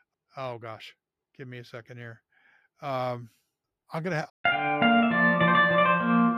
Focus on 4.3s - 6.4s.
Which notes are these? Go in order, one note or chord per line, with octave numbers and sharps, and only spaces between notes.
F5
D3 G5
A#3 F5
E5
F3 D5
F3 D5
C5
D5
F3
D5
C5
A#3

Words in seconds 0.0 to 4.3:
Oh gosh, give me a second here. Um, I'm gonna.